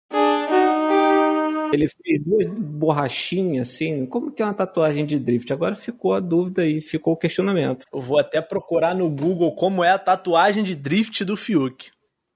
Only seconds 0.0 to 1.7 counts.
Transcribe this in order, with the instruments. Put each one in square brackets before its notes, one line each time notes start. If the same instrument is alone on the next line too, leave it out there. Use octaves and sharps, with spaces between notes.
[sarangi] D4 [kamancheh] G#4
[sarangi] D#4 [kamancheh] F#4
[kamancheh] G4